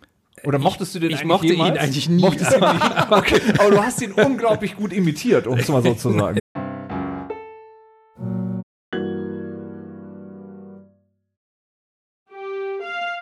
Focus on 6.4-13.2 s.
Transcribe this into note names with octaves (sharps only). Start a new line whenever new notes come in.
G2 C3
C#2 F#2
A4
A#2 F#3
G2 E3 A#3 F#4 G#6 F#7
G4
F5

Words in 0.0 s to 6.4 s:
Oder mochtest du den ich eigentlich mochte ihn jemals? eigentlich nie. Mochtest ihn nicht? Okay. Aber du hast ihn unglaublich gut imitiert, um es mal so zu sagen.